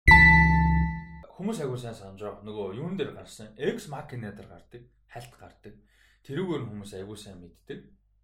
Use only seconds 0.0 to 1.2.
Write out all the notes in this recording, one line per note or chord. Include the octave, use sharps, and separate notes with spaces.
C#2 E3 A5 B6